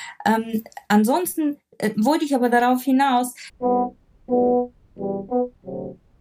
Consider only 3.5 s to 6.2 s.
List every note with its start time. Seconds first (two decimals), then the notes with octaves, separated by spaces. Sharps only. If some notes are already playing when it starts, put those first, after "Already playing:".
3.61 C2 C3 G3 B3
4.28 B1 A2 G3 B3
4.96 E2 B2 G3
5.30 B3
5.64 D2 C3 F#3